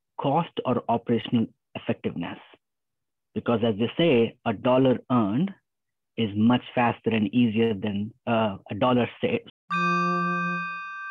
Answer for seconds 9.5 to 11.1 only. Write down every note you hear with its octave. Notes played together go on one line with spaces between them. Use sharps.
F3 D6 G6 D#7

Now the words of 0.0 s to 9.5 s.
cost or operational effectiveness. Because as they say, a dollar earned is much faster and easier than uh, a dollar saved.